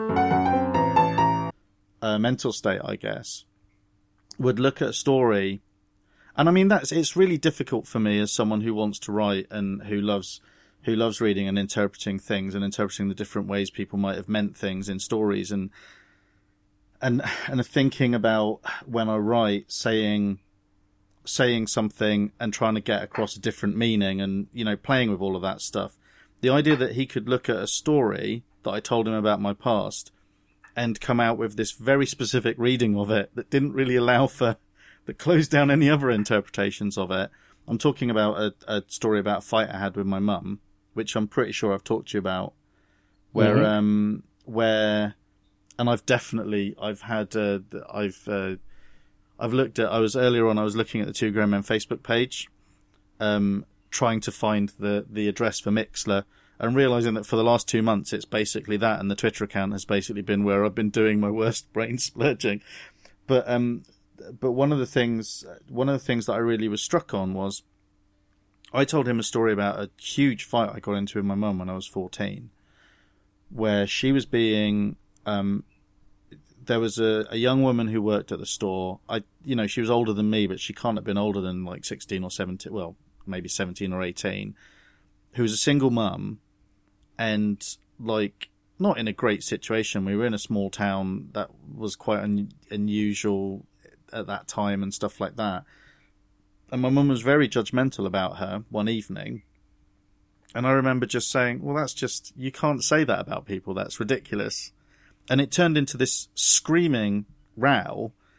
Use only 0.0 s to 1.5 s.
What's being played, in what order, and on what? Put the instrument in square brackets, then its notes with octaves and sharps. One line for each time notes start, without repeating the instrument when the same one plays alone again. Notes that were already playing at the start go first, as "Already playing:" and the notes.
Already playing: [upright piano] A3
F#2
F#5
F#2 F#5
G5
C4
A1 A#5
A1 A5
A1 A#5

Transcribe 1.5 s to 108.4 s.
uh, mental state, I guess, would look at a story, and I mean that's it's really difficult for me as someone who wants to write and who loves who loves reading and interpreting things and interpreting the different ways people might have meant things in stories and and and thinking about when I write saying saying something and trying to get across a different meaning and you know playing with all of that stuff. The idea that he could look at a story that I told him about my past and come out with this very specific reading of it that didn't really allow for that closed down any other interpretations of it. I'm talking about a, a story about a fight I had with my mum which I'm pretty sure I've talked to you about where Mhm. um where and I've definitely I've had uh, I've uh, I've looked at I was earlier on I was looking at the Two Grown Men Facebook page, um, trying to find the the address for Mixlr and realizing that for the last two months it's basically that and the Twitter account has basically been where I've been doing my worst brain splurging, but um but one of the things one of the things that I really was struck on was I told him a story about a huge fight I got into with my mum when I was fourteen, where she was being um, there was a, a young woman who worked at the store. I, you know, she was older than me, but she can't have been older than like 16 or 17, well, maybe 17 or 18, who was a single mum and like not in a great situation. We were in a small town that was quite un- unusual at that time and stuff like that. And my mum was very judgmental about her one evening. And I remember just saying, well, that's just, you can't say that about people. That's ridiculous and it turned into this screaming row